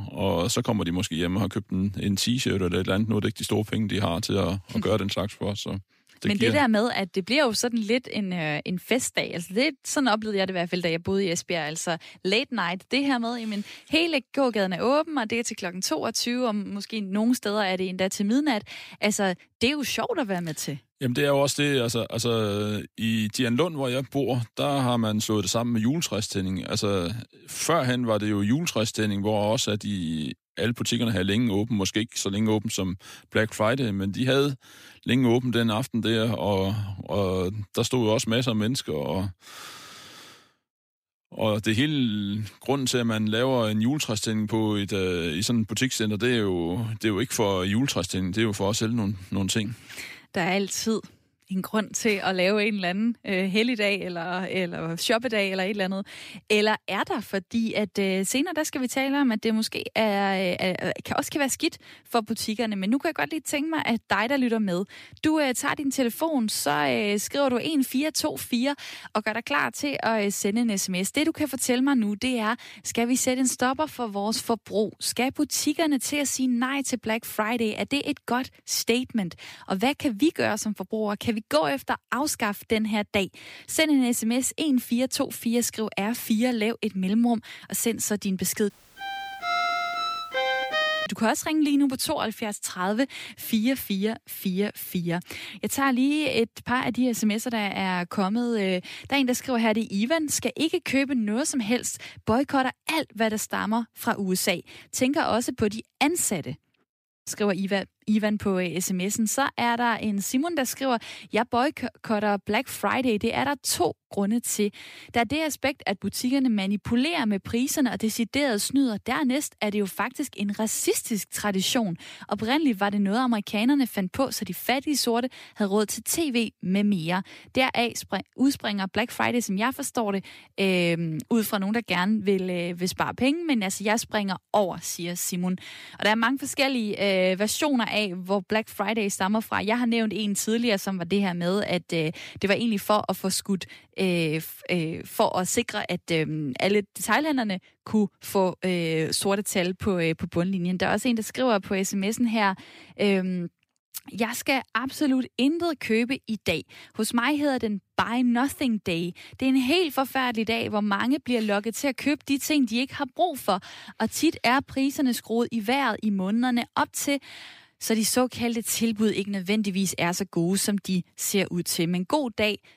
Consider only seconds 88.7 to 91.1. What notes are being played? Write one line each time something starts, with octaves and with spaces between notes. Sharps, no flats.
G5
F5 E6
E6
C5 G5
D#5